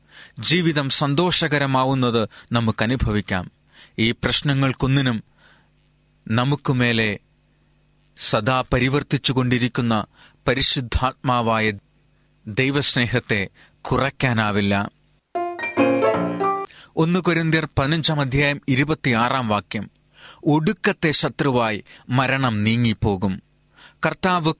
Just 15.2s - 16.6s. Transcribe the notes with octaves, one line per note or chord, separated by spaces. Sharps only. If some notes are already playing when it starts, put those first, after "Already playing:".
F4
A#6 D7
A#2 C#4 C5 D#7
A4 C#5 E5
A#1
G4 D6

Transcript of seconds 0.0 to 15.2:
ജീവിതം സന്തോഷകരമാവുന്നത് നമുക്ക് അനുഭവിക്കാം ഈ പ്രശ്നങ്ങൾക്കൊന്നിനും നമുക്കുമേലെ സദാ പരിവർത്തിച്ചുകൊണ്ടിരിക്കുന്ന പരിശുദ്ധാത്മാവായ ദൈവസ്നേഹത്തെ കുറയ്ക്കാനാവില്ല.